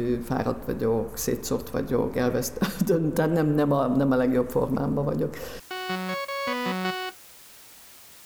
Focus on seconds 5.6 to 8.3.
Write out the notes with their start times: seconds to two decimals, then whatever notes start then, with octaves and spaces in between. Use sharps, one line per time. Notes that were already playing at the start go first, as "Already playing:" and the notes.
5.71 F#4
5.89 F#3
6.09 C#5
6.28 C#5
6.47 B3
6.66 F#3
6.85 F#4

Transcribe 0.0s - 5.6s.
fáradt vagyok, szétszórt vagyok, elvesztem, tehát nem, nem, a, nem a legjobb formámban vagyok.